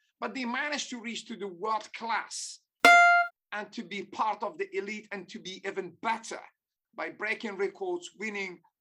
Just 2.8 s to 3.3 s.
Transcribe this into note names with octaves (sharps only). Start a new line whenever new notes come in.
F5